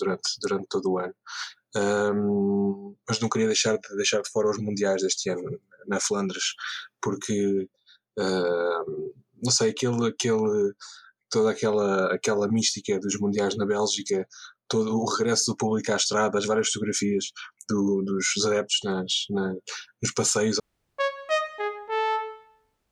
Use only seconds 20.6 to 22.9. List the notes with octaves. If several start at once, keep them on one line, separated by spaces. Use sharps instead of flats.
C#5
D#5
G#4
A4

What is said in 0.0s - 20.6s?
durante, durante todo o ano. Um, mas não queria deixar de, deixar de fora os mundiais deste ano na Flandres, porque uh, não sei, aquele, aquele, toda aquela, aquela mística dos mundiais na Bélgica, todo o regresso do público à estrada, as várias fotografias do, dos adeptos nas, na, nos passeios